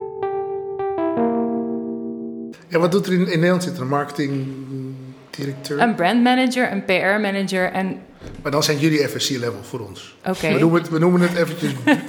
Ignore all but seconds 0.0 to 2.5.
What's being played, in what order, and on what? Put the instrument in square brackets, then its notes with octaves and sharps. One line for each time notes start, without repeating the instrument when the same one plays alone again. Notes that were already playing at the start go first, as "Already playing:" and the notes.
Already playing: [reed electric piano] G4 A4
G4
G4
E4
A#3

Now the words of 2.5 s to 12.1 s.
Ja, wat doet er in, in Nederland? Zit er een marketingdirecteur? Een brandmanager, een PR-manager en... Maar dan zijn jullie even C-level voor ons. Oké, We, noemen het, we noemen het eventjes...